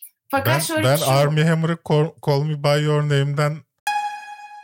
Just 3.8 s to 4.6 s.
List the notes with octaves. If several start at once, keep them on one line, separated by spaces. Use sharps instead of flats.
G#5